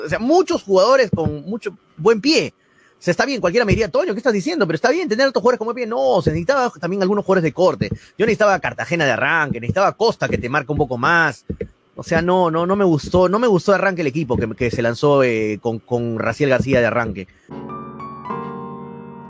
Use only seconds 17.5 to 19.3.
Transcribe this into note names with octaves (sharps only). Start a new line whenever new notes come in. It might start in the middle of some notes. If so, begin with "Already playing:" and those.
Already playing: D#2 C#3 F#3 A3
D6
C#6
B5
F#2 D3 G3 A#3 C6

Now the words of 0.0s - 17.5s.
O sea, muchos jugadores con mucho buen pie. O está bien, cualquiera me diría, Toño, ¿qué estás diciendo? Pero está bien tener otros jugadores como pie. No, se necesitaba también algunos jugadores de corte. Yo necesitaba a Cartagena de arranque, necesitaba a Costa que te marca un poco más. O sea, no, no, no me gustó, no me gustó arranque el equipo que, que se lanzó eh, con, con Raciel García de arranque.